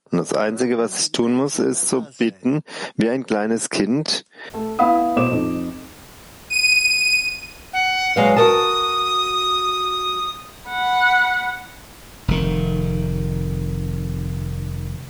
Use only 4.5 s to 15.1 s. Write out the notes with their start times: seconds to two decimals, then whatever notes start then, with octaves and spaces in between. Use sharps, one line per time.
4.54 A3 A4
4.79 B3 E4 F5 B5 D#6
5.16 B2 C5 D6 E7
5.31 F2 D#4
6.50 D#7
7.73 F#5
8.16 F#3 G#3 B4 F5
8.37 F#4 A#4 A5 D#6
10.69 F#5 B5
12.28 F1 D#3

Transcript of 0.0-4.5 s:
Und das Einzige, was ich tun muss, ist so bitten, wie ein kleines Kind.